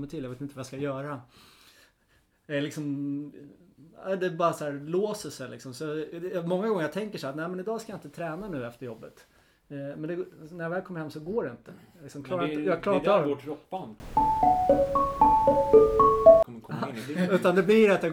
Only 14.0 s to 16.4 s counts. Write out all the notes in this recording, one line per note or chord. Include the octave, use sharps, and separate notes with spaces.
A5
F#5
C#5
C#6
A5
C#5
A4
C#6
E5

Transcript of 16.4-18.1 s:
kommer komma in bilden. Utan det blir att jag